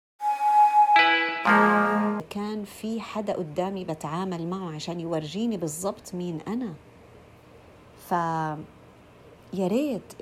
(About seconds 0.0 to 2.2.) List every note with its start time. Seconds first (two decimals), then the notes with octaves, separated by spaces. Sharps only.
0.21 G#5
0.96 E4 B4
1.45 A#2 F3 G#3 A#3